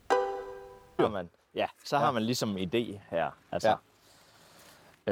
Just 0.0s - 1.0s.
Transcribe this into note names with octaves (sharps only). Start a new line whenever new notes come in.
G4 B4